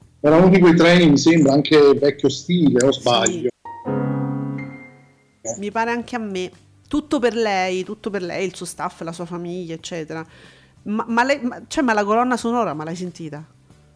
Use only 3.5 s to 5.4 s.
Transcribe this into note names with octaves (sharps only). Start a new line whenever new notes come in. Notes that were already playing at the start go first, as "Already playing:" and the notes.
A#5
C#3 G#3 B3 C4
C7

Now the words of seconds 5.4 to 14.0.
Sì, mi pare anche a me tutto per lei, tutto per lei, il suo staff, la sua famiglia, eccetera. Ma, ma, lei, ma, cioè, ma la colonna sonora, ma l'hai sentita?